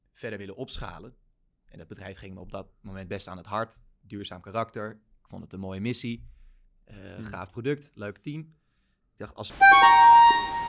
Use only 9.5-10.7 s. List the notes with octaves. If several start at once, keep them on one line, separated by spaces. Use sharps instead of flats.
G5
C#6
A#5